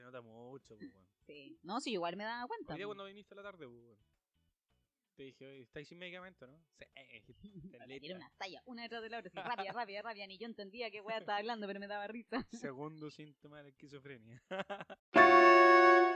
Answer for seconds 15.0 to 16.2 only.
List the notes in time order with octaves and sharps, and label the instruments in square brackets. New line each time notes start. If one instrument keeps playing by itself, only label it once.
[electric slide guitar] F4 E5 [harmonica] F#4 [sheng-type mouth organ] C#5 [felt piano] F5 C#6 A6